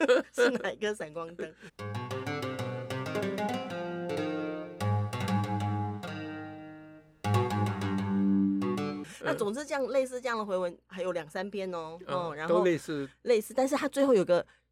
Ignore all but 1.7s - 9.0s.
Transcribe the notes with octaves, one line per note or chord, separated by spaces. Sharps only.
G#2
B2
C3
D3
C3
B2
C3
D#3
G#3
G3
G#3
B3
C4
F3
D3
D#3
G#2
B2
G2
G#2
G#2
G#2
F3
D#3
G#2
B2
G#2
G2
G2
G2
B2
D3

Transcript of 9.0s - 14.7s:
那总之这样类似这样的回文还有两三篇哦。嗯，然后都类似类似，但是他最后有个